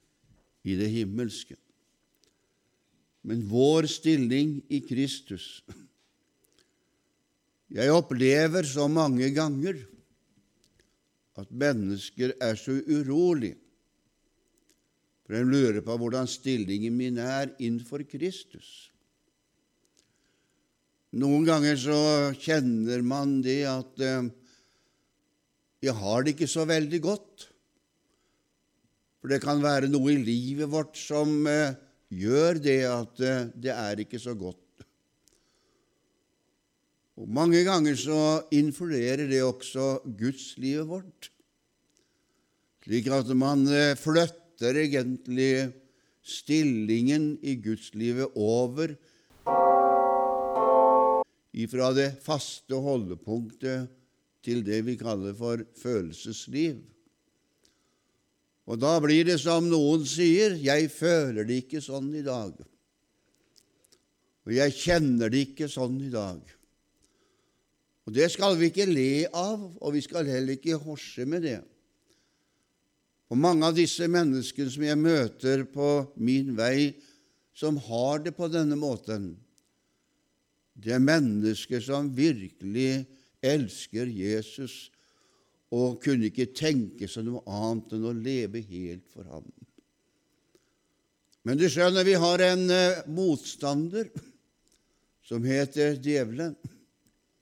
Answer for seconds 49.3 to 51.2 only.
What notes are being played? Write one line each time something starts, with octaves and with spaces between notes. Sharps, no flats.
A#3 C4 C#4 G4
A3 C4 C5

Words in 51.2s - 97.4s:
ifra det faste holdepunktet til det vi kaller for følelsesliv. Og da blir det som noen sier, 'Jeg føler det ikke sånn i dag'. Og jeg kjenner det ikke sånn i dag. Og det skal vi ikke le av, og vi skal heller ikke horse med det. Og mange av disse menneskene som jeg møter på min vei, som har det på denne måten, det er mennesker som virkelig elsker Jesus og kunne ikke tenke seg noe annet enn å leve helt for ham. Men du skjønner, vi har en eh, motstander som heter djevelen.